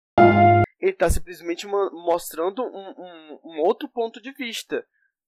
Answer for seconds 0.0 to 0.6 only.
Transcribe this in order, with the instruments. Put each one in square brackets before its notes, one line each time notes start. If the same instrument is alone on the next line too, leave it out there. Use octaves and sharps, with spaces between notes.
[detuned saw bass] G#2 [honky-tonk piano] F4 F5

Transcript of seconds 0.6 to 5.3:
Ele está simplesmente mostrando um, um, um, outro ponto de vista.